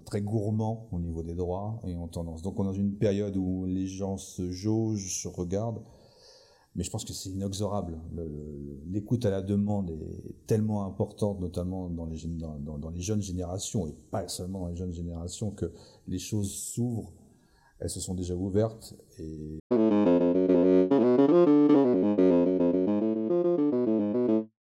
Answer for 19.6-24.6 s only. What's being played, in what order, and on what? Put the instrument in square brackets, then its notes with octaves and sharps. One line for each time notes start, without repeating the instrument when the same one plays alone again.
[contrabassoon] B2
A2
G#2
F2
F2
F#2
F#2
F2
F#2
C#3
A2
B2
C#3
D3
F3
D3
D3
C#3
B2
F#2
G#2
F#2
F2
F#2
F2
F#2
G#2
A2
A2
F3
F3
D3
B2
A2
G#2
B2
A2